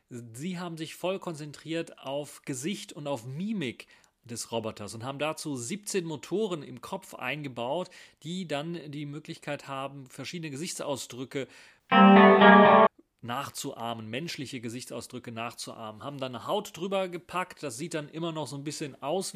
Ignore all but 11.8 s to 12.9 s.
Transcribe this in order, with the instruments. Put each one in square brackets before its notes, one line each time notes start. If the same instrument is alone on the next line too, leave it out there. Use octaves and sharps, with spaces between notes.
[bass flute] G3 [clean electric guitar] A#3 C4
[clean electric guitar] A3 B3
G#3 A#3
G3 A3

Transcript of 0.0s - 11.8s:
sie haben sich voll konzentriert auf Gesicht und auf Mimik des Roboters und haben dazu 17 Motoren im Kopf eingebaut, die dann die Möglichkeit haben, verschiedene Gesichtsausdrücke